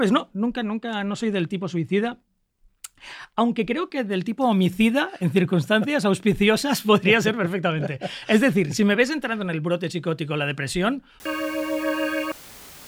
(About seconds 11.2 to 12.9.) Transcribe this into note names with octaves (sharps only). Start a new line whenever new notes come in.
D#4 C#5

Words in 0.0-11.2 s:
Pues no, nunca, nunca, no soy del tipo suicida. Aunque creo que del tipo homicida, en circunstancias auspiciosas, podría ser perfectamente. Es decir, si me ves entrando en el brote psicótico, la depresión,